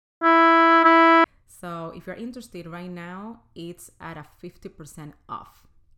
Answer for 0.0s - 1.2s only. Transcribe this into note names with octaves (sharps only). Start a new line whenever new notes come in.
E4
E4